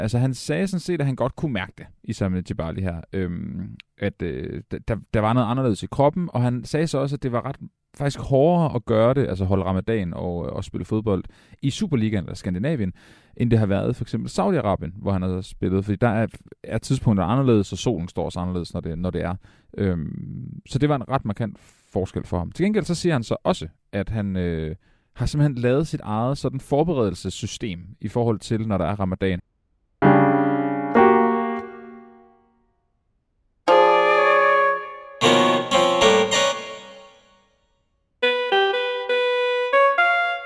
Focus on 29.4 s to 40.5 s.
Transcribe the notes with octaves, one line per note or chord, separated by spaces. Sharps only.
C#3 G3 D4
A#3 F#4 G4
F3 G#4 D5
C#5
B2 D#3 F3 A#3 B3 C#4
F3 C4 C#4
A2 G3 A#3 A#4 B4
C#4 B4 D5 D#5 A#5 C6
B4
G4
B4
B4
C#5
F5